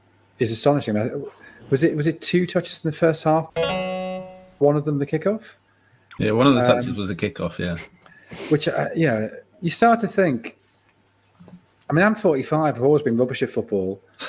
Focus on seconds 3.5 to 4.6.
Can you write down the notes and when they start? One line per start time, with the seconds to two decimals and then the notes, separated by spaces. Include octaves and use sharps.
3.57 E3
3.63 C#4
3.69 F#3